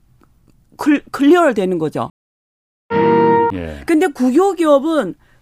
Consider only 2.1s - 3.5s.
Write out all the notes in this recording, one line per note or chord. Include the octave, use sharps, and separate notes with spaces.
G2 A#2 E3 A#4